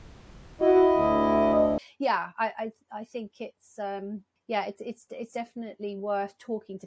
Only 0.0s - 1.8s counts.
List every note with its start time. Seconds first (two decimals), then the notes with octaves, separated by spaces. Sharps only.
0.61 E4 F#4 D#5
0.97 D2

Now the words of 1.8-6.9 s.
yeah, I, I, I think it's, um, yeah, it's, it's, it's definitely worth talking to